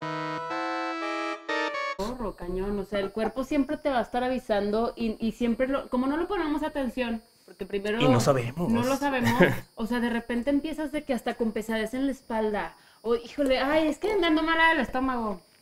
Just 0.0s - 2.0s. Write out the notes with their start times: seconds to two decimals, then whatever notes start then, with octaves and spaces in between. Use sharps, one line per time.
0.02 D#3 B4 E5 B5
0.50 E4 C5 F#5 A5
1.01 G#4 D#5 D6
1.49 D#4 A4 A#4 D5
1.74 C#5